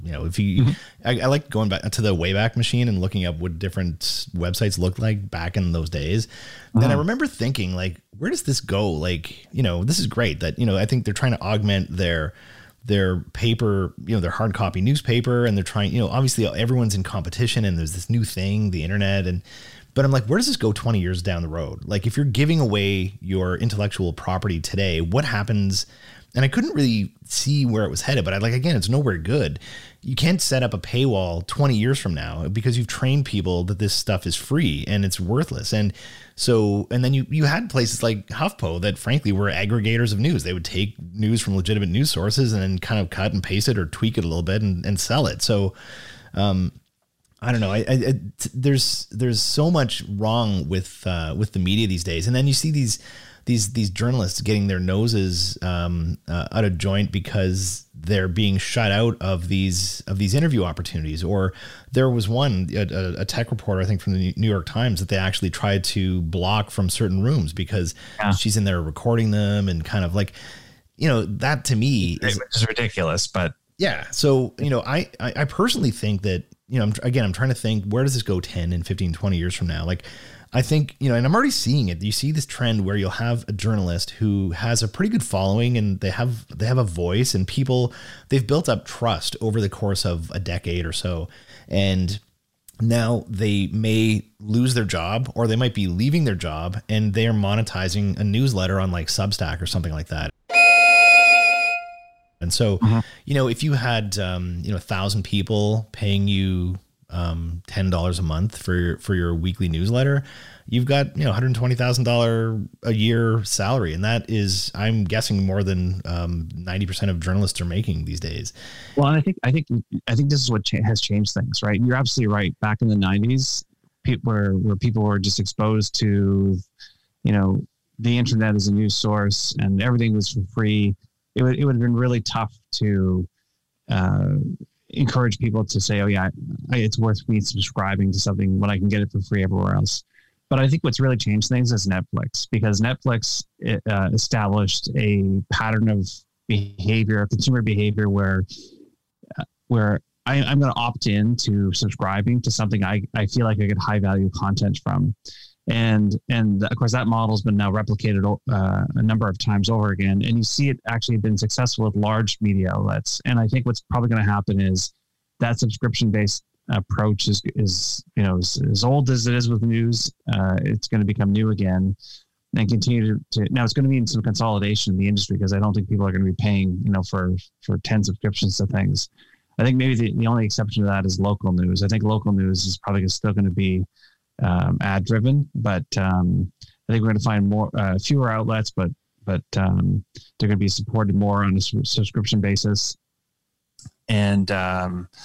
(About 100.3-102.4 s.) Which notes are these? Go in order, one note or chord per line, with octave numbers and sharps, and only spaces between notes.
F5 D#7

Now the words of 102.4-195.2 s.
And so, mm-hmm. you know, if you had um, you know, a thousand people paying you um, ten dollars a month for your, for your weekly newsletter, you've got you know hundred twenty thousand dollar a year salary, and that is I'm guessing more than um, ninety percent of journalists are making these days. Well, I think I think I think this is what cha- has changed things, right? You're absolutely right. Back in the nineties, pe- where where people were just exposed to, you know, the internet as a news source and everything was for free. It would it would have been really tough to uh, encourage people to say, "Oh yeah, it's worth me subscribing to something when I can get it for free everywhere else." But I think what's really changed things is Netflix because Netflix uh, established a pattern of behavior, consumer behavior, where uh, where I, am going to opt in to subscribing to something I, I feel like I get high value content from. And and of course that model's been now replicated uh, a number of times over again and you see it actually been successful with large media outlets. And i think what's probably going to happen is that subscription based approach is is you know as, as old as it is with news. Uh, it's going to become new again and continue to, to now it's going to be some consolidation in the industry because I don't think people are going to be paying you know for for 10 subscriptions to things. I think maybe the, the only exception to that is local news. I think local news is probably still going to be um, ad driven, but um, I think we're going to find more uh, fewer outlets, but but um, they're going to be supported more on a subscription basis and um,